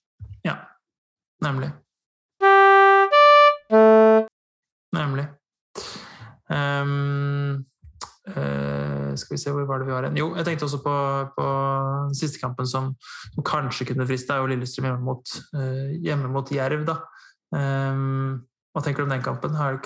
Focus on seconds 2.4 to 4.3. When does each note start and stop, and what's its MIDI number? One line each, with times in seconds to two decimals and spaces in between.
2.42 3.03 67
3.12 3.48 74
3.72 4.18 57